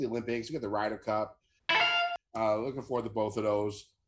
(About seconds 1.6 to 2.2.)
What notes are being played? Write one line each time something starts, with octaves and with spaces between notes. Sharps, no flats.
E4
A4
F5